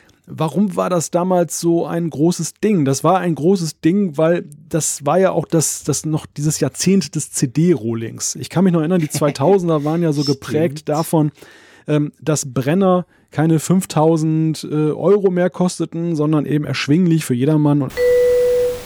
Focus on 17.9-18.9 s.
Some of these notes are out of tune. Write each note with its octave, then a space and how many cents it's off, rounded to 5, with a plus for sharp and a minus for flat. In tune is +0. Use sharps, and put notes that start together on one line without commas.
B4 -5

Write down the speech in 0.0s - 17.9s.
warum war das damals so ein großes Ding? Das war ein großes Ding, weil das war ja auch das, das noch dieses Jahrzehnt des CD-Rollings. Ich kann mich noch erinnern, die 2000er waren ja so geprägt davon, ähm, dass Brenner keine 5000 äh, Euro mehr kosteten, sondern eben erschwinglich für jedermann und